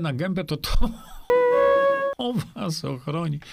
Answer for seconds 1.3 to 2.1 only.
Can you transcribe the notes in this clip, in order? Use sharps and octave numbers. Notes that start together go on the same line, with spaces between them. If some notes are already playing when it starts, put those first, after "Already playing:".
Already playing: B4
C#5